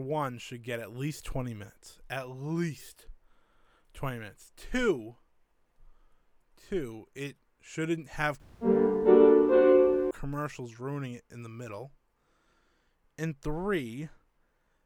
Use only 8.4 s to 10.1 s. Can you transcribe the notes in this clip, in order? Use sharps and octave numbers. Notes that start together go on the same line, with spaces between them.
D3 G3 A#3
G3 A#3 D4 F#4 A4
D4 F#4 C5